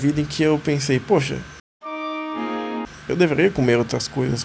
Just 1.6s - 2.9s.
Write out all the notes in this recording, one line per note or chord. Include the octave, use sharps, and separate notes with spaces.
D#4 D6
A#3 C4 F4 G#4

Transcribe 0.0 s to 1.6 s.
vida em que eu pensei, poxa,